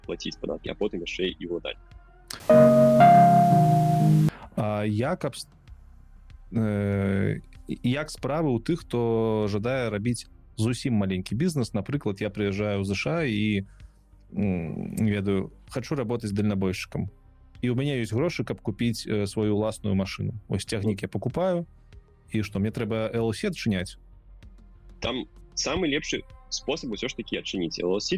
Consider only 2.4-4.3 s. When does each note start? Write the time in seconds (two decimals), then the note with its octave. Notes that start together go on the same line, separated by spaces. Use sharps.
2.50 C#3 F#3 A#3 D#5
2.99 C#3 F3 G#3 F5
3.49 C3 D#3 F#3
4.00 D#3 G#3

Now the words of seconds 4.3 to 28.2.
Як аб э, як справы у тых хто жадае рабіць зусім маленькі бізнес. Напрыклад я прыязджаю ў ЗША і ведаю хочу работать дальнабойшчыкам і у мяне ёсць грошы каб купіць э, сваю уласную машину. Ось цягнік я покупаю. І что мне трэба лсе адчыняць там самый лепшы спосаб усё ж таки адчыніць лсі